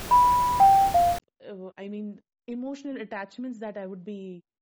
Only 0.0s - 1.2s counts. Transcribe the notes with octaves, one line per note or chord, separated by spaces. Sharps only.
B5
G5
F5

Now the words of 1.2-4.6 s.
uh, I mean, emotional attachments that I would be